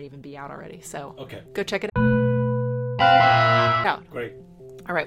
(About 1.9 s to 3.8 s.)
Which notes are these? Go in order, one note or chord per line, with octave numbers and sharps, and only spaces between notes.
B2 A3 B4
C4 F5 B5 F#6
A#2 E5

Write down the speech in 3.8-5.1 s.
out. Great. All right.